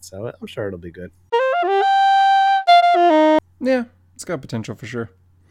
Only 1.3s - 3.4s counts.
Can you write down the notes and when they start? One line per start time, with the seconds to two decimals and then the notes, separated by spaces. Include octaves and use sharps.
1.33 A#4
1.39 C5
1.54 F5
1.63 F4
1.68 G4
1.82 G5
2.68 F5
2.82 F5
2.96 F4
3.10 D#4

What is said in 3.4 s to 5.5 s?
Yeah, it's got potential for sure.